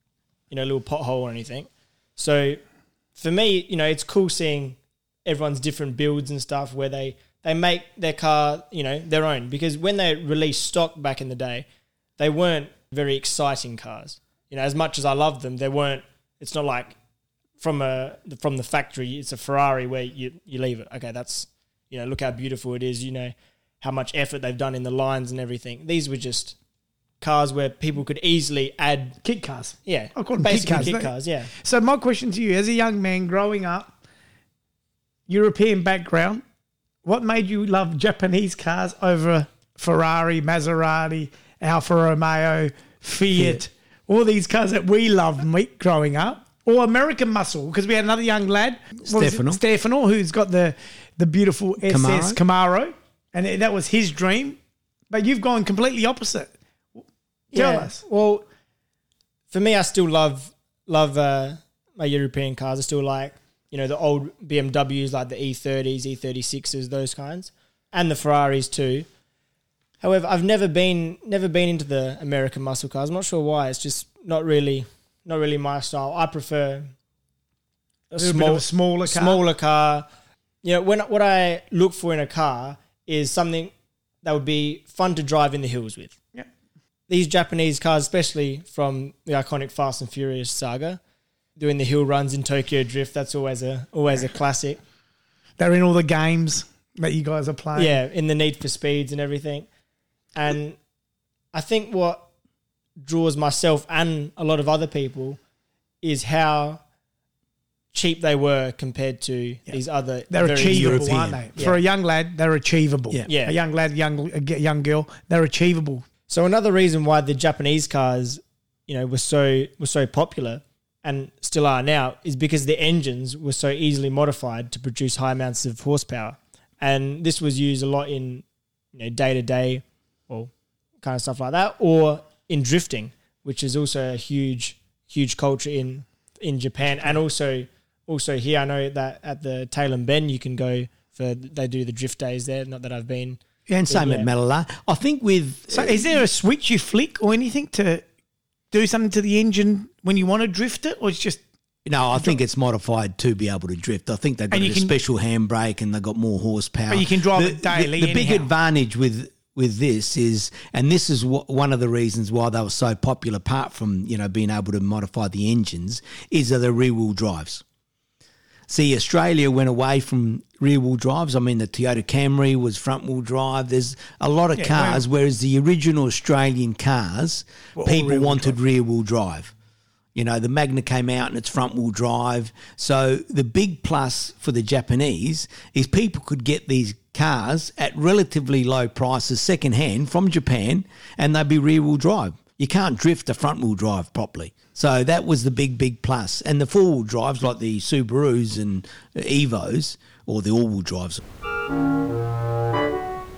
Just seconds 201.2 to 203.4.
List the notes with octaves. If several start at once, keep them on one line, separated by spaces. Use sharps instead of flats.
G#4 A#4 D6 E6 F6
A#2 D#3 C#4
A#2
A2 D3 F#4 D5 G#5 B5
F#4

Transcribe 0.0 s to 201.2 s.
you know, a little pothole or anything. So for me, you know, it's cool seeing everyone's different builds and stuff where they, they make their car, you know, their own. Because when they released stock back in the day, they weren't very exciting cars. You know, as much as I love them, they weren't. It's not like from a from the factory. It's a Ferrari where you you leave it. Okay, that's you know, look how beautiful it is. You know how much effort they've done in the lines and everything. These were just cars where people could easily add. Kit cars. Yeah, I call them kit cars. kit cars. Yeah, So my question to you, as a young man growing up, European background, what made you love Japanese cars over Ferrari, Maserati, Alfa Romeo, Fiat, all these cars that we loved growing up? Or American muscle, because we had another young lad, what was it? Stefano. Stefano, who's got the the beautiful SS Camaro, and that was his dream. But you've gone completely opposite. Tell yeah. us. Well, for me, I still love love uh, my European cars. I still like you know the old BMWs like the E30s, E36s, those kinds, and the Ferraris too. However, I've never been never been into the American muscle cars. I'm not sure why. It's just not really not really my style. I prefer a little bit a smaller car. smaller car. You know, when what I look for in a car is something that would be fun to drive in the hills with Yeah. these Japanese cars, especially from the iconic Fast and Furious saga, doing the hill runs in Tokyo Drift, that's always a always a classic. They're in all the games that you guys are playing. Yeah, in the Need for Speeds and everything. And I think what draws myself and a lot of other people is how cheap they were compared to these other. They're achievable, European. aren't they? Yeah. For a young lad, they're achievable. Yeah. Yeah. A young lad, young young girl, they're achievable. So another reason why the Japanese cars, you know, were so were so popular and still are now is because the engines were so easily modified to produce high amounts of horsepower, and this was used a lot in you know day to day or kind of stuff like that, or in drifting, which is also a huge huge culture in in Japan and also also here. I know that at the Tailem Bend you can go for they do the drift days there. Not that I've been. Yeah, and same Yeah. at Mallala. I think with So, is there a switch you flick or anything to do something to the engine when you want to drift it, or it's just No, I think it's modified to be able to drift. I think they've got a can- special handbrake and they've got more horsepower. But you can drive the, it daily The, the big advantage with with this is, and this is wh- one of the reasons why they were so popular, apart from you know being able to modify the engines, is that the rear wheel drives. See, Australia went away from rear wheel drives. I mean, the Toyota Camry was front wheel drive. There's a lot of Yeah, cars, whereas the original Australian cars, people rear-wheel wanted rear wheel drive. You know, the Magna came out and it's front wheel drive. So the big plus for the Japanese is people could get these cars at relatively low prices second hand from Japan and they'd be rear wheel drive. You can't drift a front wheel drive properly. So that was the big, big plus. And the four wheel drives, like the Subarus and Evos, or the all wheel drives,